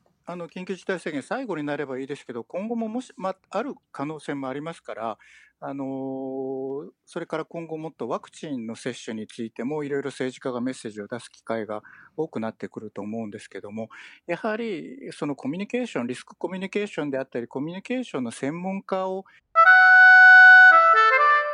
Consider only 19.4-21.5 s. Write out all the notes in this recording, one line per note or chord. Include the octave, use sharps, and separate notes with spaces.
E5
F#5
E5
A4
C5
D5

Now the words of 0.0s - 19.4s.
あの、緊急事態宣言最後になればいいですけど、今後ももし、まあ、る可能性もありますから、あのそれから今後もっとワクチンの接種についてもいろいろ政治家がメッセージを出す機会が多くなってくると思うんですけども、やはりそのコミュニケーション、リスクコミュニケーションであったり、コミュニケーションの専門家を